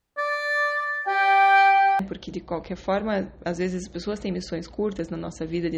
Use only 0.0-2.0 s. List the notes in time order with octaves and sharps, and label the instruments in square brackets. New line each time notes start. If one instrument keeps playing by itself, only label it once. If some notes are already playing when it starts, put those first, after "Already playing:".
[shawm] D5
[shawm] G4 [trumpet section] G5